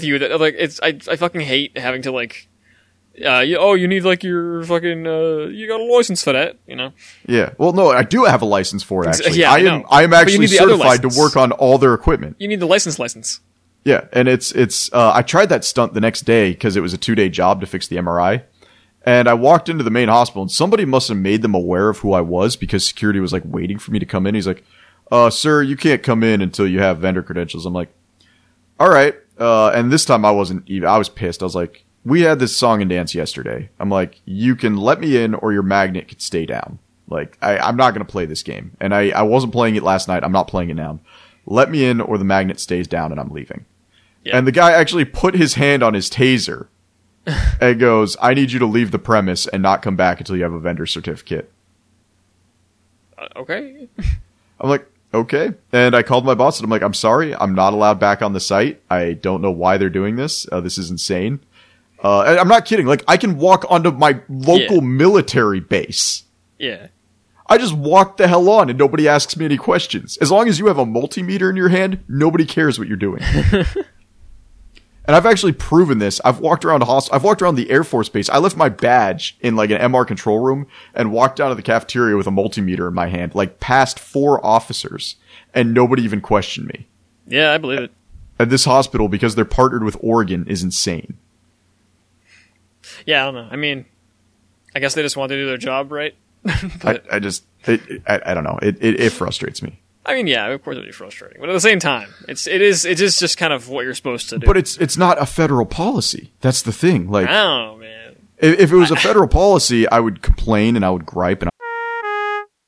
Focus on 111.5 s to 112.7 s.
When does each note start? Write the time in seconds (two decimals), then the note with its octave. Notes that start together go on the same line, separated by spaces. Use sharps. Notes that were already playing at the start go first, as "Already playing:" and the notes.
111.62 A#4
112.03 G#4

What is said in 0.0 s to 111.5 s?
you that like it's I I fucking hate having to like uh you, oh you need like your fucking uh you got a license for that you know yeah. Well, no, I do have a license for it actually. yeah, I I am, know. I am actually the certified to work on all their equipment. you need the license license Yeah, and it's it's. Uh, I tried that stunt the next day because it was a two day job to fix the MRI, and I walked into the main hospital and somebody must have made them aware of who I was because security was like waiting for me to come in. He's like, "Uh, sir, you can't come in until you have vendor credentials." I'm like, "All right." Uh, and this time I wasn't even. I was pissed. I was like, "We had this song and dance yesterday." I'm like, "You can let me in, or your magnet could stay down." Like, I, I'm not gonna play this game, and I I wasn't playing it last night. I'm not playing it now. Let me in, or the magnet stays down, and I'm leaving. Yeah. And the guy actually put his hand on his taser and goes, "I need you to leave the premise and not come back until you have a vendor certificate." Uh, okay. I'm like, okay. And I called my boss and I'm like, I'm sorry, I'm not allowed back on the site. I don't know why they're doing this. Uh, this is insane. Uh, and I'm not kidding. Like, I can walk onto my local Yeah. military base. Yeah. I just walk the hell on and nobody asks me any questions. As long as you have a multimeter in your hand, nobody cares what you're doing. and I've actually proven this. I've walked around a hospital. I've walked around the Air Force base. I left my badge in like an MR control room and walked down to the cafeteria with a multimeter in my hand, like past four officers, and nobody even questioned me. Yeah, I believe it. At this hospital, because they're partnered with Oregon, is insane. Yeah, I don't know. I mean, I guess they just want to do their job right. I, I just, it, it- I, I don't know. It, it, it frustrates me. I mean, yeah, of course it'd be frustrating, but at the same time, it's it is it is just kind of what you're supposed to do. But it's, it's not a federal policy. That's the thing. Like, oh man. If, if it was a federal policy, I would complain and I would gripe and